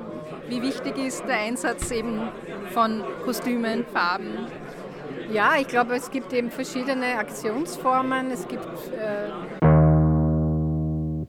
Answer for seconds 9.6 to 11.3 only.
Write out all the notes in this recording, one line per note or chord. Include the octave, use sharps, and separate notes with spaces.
D#2 D#3